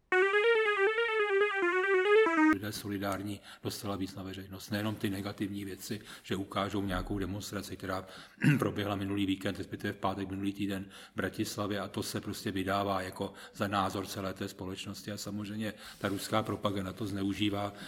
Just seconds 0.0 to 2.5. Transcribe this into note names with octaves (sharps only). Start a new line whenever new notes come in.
F#4
G4
G#4
A#4
A4
G#4
G4
A4
A#4
A4
G#4
G4
G#4
G4
F4
F#4
G4
F#4
G#4
A4
E4
D#4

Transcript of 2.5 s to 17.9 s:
lidé solidární, dostala víc na veřejnost. Nejenom ty negativní věci, že ukážou nějakou demonstraci, která proběhla minulý víkend, respektive v pátek minulý minulý týden v Bratislavě a to se prostě vydává jako za názor celé té společnosti a samozřejmě ta ruská propaganda to zneužívá.